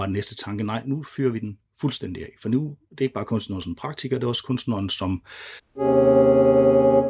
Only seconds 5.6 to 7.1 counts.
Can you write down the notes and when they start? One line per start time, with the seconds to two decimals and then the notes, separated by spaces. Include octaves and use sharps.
5.78 D#2 C3 C#4 G#4